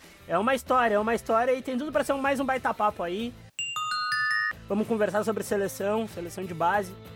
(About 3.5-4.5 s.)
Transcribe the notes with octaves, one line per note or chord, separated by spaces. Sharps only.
F7
D#6
F#6
A6
A#6